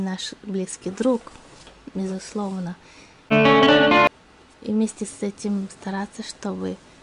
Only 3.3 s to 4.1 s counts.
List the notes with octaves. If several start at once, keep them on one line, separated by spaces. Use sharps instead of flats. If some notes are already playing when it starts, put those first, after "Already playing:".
Already playing: D3 A3
C#4
C#4
D4
D4 F4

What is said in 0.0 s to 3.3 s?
наш близкий друг, безусловно.